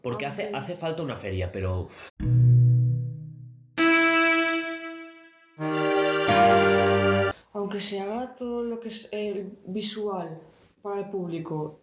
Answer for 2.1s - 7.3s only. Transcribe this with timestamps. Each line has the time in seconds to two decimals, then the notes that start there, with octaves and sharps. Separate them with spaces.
2.20 B2 D#3
3.77 E4
5.59 D#3 G4 D5 F6
6.28 G2 F4 A#4